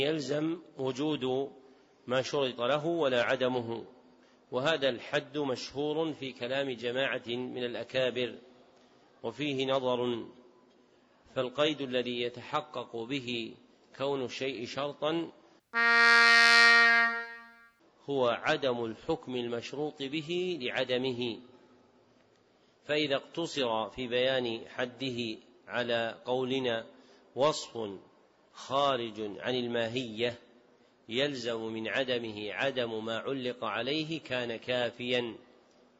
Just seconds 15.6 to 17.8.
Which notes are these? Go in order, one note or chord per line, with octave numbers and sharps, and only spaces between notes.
A#3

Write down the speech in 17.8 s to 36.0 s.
هو عدم الحكم المشروط به لعدمه. فإذا اقتصر في بيان حده على قولنا وصف خارج عن الماهية يلزم من عدمه عدم ما علق عليه كان كافيا.